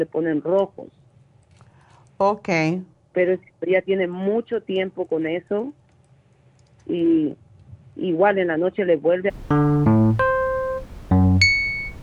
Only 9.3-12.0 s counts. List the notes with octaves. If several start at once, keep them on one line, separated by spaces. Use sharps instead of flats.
D3
A2
C5
F#2
C#7